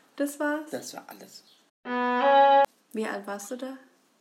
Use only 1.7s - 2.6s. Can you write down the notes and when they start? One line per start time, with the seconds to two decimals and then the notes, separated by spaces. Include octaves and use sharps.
1.86 B3
2.21 C#4